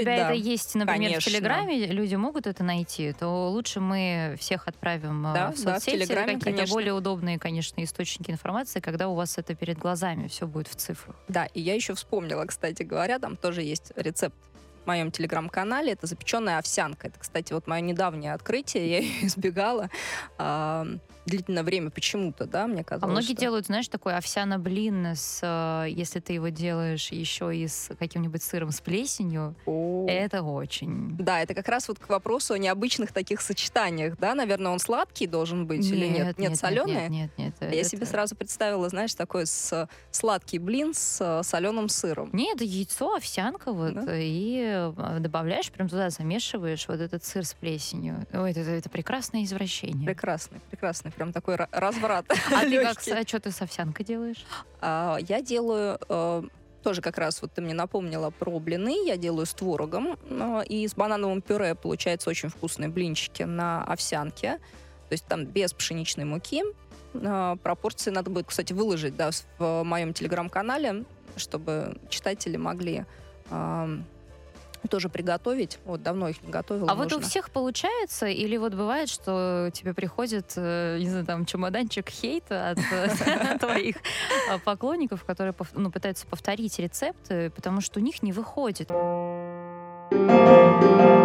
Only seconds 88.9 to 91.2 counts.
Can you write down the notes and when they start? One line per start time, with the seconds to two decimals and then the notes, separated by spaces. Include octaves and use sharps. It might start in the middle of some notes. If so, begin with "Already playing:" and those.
Already playing: F3
90.11 G3
90.28 F3 A#3
90.46 F3 A#3
90.64 F3
90.81 G3
90.99 F3 A#3